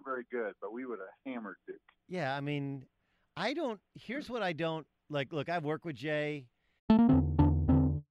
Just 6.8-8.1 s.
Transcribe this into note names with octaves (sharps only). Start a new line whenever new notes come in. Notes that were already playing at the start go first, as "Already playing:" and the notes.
A3
A#3
E2 D3 C4
E2 D3 D4
E2 D3 C4